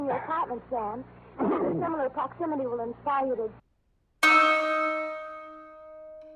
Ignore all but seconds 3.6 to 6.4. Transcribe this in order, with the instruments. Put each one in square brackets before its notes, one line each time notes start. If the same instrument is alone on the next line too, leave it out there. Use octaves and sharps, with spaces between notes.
[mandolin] D#4 E6